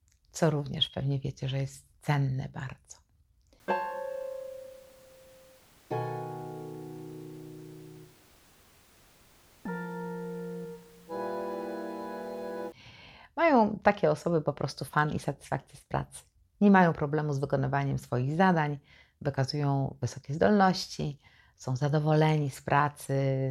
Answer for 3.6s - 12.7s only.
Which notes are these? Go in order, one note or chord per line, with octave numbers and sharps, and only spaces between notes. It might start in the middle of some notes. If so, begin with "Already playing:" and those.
C5 C#5 A5
B2 D#3 F#4 A4 F#5 G#5
F3 A#4 A5
A#2 G3 E4 B4 G#5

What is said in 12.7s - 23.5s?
Mają takie osoby po prostu fan i satysfakcję z pracy. Nie mają problemu z wykonywaniem swoich zadań, wykazują wysokie zdolności, są zadowoleni z pracy,